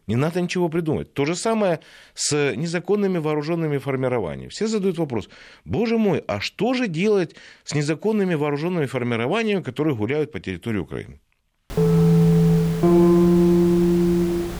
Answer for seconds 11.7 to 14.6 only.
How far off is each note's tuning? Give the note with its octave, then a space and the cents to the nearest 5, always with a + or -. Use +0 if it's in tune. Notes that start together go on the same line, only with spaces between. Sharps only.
E3 +0 A4 -15
F3 +25 F4 -25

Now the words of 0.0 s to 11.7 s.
Не надо ничего придумать. То же самое с незаконными вооруженными формированиями. Все задают вопрос, боже мой, а что же делать с незаконными вооруженными формированиями, которые гуляют по территории Украины?